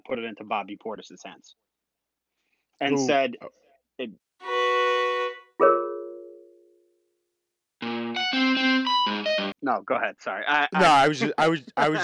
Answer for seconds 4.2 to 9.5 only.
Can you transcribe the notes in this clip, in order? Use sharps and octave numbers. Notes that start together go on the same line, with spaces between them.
F#4 B4
F4 G#4 A#4 C#5
A#2
F#5
C4
C4
B5
G#2
D#5
G2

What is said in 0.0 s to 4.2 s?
put it into Bobby Portis's hands, and Who- said, oh. it,